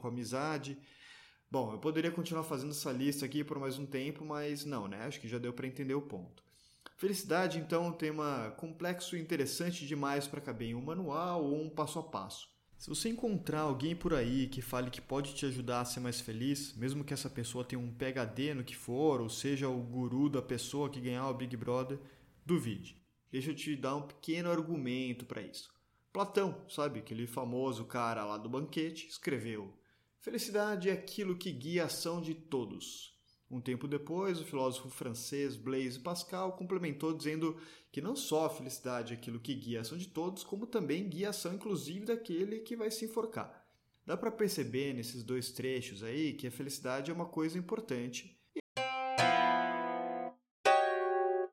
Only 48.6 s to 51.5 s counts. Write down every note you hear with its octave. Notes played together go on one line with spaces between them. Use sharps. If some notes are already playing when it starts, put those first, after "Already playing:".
C4
F3 B3 E4
F#4 G4 C#5 D#5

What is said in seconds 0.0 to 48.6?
com a amizade. Bom, eu poderia continuar fazendo essa lista aqui por mais um tempo, mas não, né? Acho que já deu para entender o ponto. Felicidade, então, é um tema complexo e interessante demais para caber em um manual ou um passo a passo. Se você encontrar alguém por aí que fale que pode te ajudar a ser mais feliz, mesmo que essa pessoa tenha um PhD no que for, ou seja o guru da pessoa que ganhar o Big Brother, duvide. Deixa eu te dar um pequeno argumento para isso. Platão, sabe, aquele famoso cara lá do banquete, escreveu: Felicidade é aquilo que guia a ação de todos. Um tempo depois, o filósofo francês Blaise Pascal complementou dizendo que não só a felicidade é aquilo que guia a ação de todos, como também guia a ação inclusive daquele que vai se enforcar. Dá para perceber nesses dois trechos aí que a felicidade é uma coisa importante e